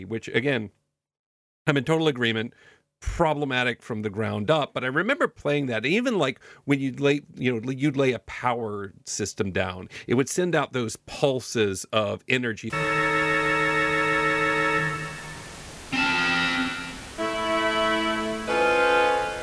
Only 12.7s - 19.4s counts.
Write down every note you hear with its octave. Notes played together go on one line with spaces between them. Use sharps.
D#3 A4 C#5 A#5 E6
C4 A5
A3 E4 E5
C#4 F4 A4 B4 C5 D#5